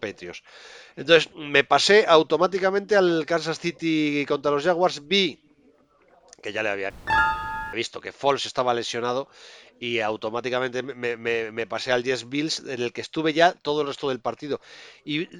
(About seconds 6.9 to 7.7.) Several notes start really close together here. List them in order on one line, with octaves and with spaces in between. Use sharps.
A6 A5 G#6 D#6 F6